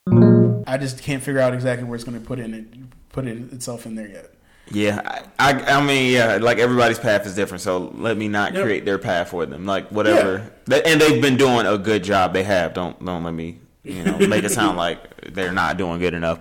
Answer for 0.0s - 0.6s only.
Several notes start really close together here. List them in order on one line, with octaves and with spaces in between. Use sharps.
F#3 A#2 F3 G#3